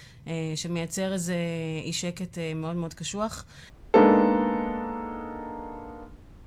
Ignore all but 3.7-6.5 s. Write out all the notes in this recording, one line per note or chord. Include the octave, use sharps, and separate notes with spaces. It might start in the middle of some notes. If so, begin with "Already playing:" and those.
G#3 A#3 B3 D4 D#4 A4